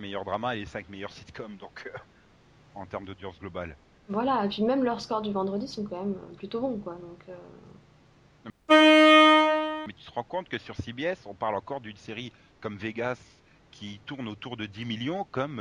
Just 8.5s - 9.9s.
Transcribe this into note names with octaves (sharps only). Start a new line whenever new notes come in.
D#4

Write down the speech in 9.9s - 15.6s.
mais tu te rends compte que sur CBS on parle encore d'une série comme Vegas qui tourne autour de 10 millions comme